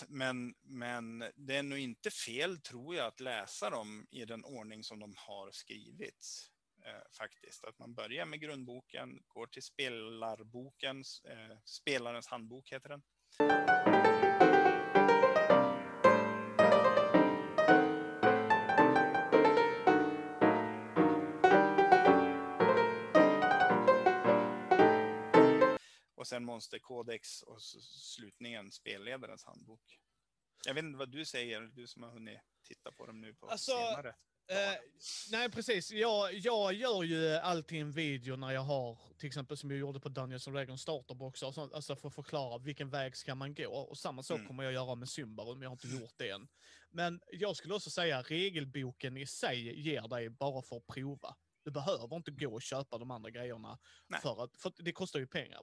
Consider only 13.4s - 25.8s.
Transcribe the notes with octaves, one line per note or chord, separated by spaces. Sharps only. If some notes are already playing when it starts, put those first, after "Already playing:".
Already playing: D3 A3 D4 A5
G5
F#5
A2 G3 C4 D#4
G4
A4
G4
D#3 A3 C4 F#4
G4
F#4
D3 G3 D4 G4
A#4
C5
D#5
C3 G3 A#3 D4 D5
A2 G3 D4 C5
A2 G3 A#3 D#5
D5
C5
D5
D3 G3 C4 D#4
D#5
D#3 A3 C4 F#5
A2 A3 C4 F#5
A5
G5
C3 D#3 A3 D4 A5
G5
G5
D3 A3 C4 D#4 A#4
A4
A#4
G2 D#3 A3 F#4
A2 F#3 A#3 D#4
G2 D#3 F#3 A#3
F#4
D#3 G3 D4 G4
G4
F#4
F#2 F#3 A3 D4 G4
A2 F#3 A3 A#4
C5
A#4
D3 G3 C4 D#4 D#5
F#5
G5
F#5
A#2 G3 D4
C5
F#4
A#2 G3 D4
F#4
A2 A3 D#4 G4
C3 D#3 A3 C4 D#4 A4
C5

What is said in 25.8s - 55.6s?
Och sen Monsterkodex och slutningen spelledarens handbok. Jag vet inte vad du säger, du som har hunnit titta på dem nu på alltså, senare. Eh, nej, precis. Jag, jag gör ju alltid en video när jag har, till exempel som jag gjorde på Dungeons and Dragons starterboxar, alltså för att förklara vilken väg ska man gå. Och samma sak mm. kommer jag göra med Symbarum, jag har inte gjort det än. Men jag skulle också säga regelboken i sig ger dig bara för att prova. Du behöver inte gå och köpa de andra grejerna, för att, för det kostar ju pengar.